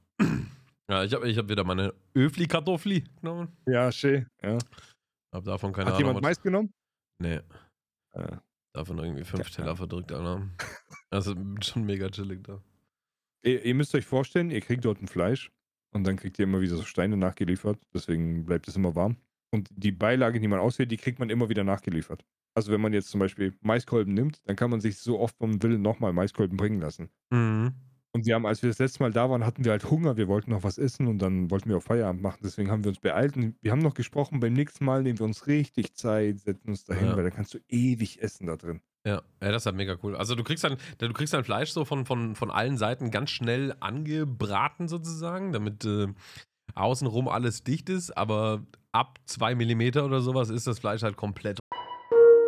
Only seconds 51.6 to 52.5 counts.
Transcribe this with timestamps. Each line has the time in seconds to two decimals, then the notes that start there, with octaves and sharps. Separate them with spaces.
51.72 B5
52.12 A#4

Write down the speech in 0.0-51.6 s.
Ja. Ja, ich habe ich hab wieder meine Öfli-Kartoffli genommen. Ja, schön. Ja. Hab davon keine Hat Ahnung. jemand Mais genommen? Nee, Ja. davon irgendwie fünf Ja. Teller verdrückt, Alter. Also schon mega chillig da. Ihr, ihr müsst euch vorstellen, ihr kriegt dort ein Fleisch und dann kriegt ihr immer wieder so Steine nachgeliefert. Deswegen bleibt es immer warm. Und die Beilage, die man auswählt, die kriegt man immer wieder nachgeliefert. Also wenn man jetzt zum Beispiel Maiskolben nimmt, dann kann man sich so oft man will nochmal Maiskolben bringen lassen. Mhm. Und wir haben, als wir das letzte Mal da waren, hatten wir halt Hunger, wir wollten noch was essen und dann wollten wir auch Feierabend machen. Deswegen haben wir uns beeilt und wir haben noch gesprochen, beim nächsten Mal nehmen wir uns richtig Zeit, setzen uns dahin, Ja. weil da kannst du ewig essen da drin. Ja, ja, das ist halt mega cool. Also du kriegst dann, du kriegst dein Fleisch so von, von, von allen Seiten ganz schnell angebraten sozusagen, damit, äh, außenrum alles dicht ist, aber ab zwei Millimeter oder sowas ist das Fleisch halt komplett